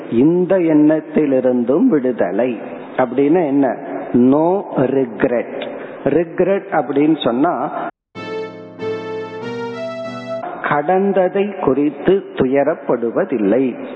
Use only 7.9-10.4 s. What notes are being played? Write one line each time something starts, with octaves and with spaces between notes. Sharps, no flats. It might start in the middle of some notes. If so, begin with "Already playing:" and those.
A2 F3 G#3 C4 D#4 A4
A2 F3 G#3 C4 D#4 A4
B2 G3 B3 A#4
E5
B2 G3 B3 E5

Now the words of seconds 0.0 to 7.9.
இந்த எண்ணத்திலிருந்தும் விடுதலை. அப்படின்னு என்ன? நோ ரிக்ரெட் ரிக்ரெட் அப்படின்னு சொன்னா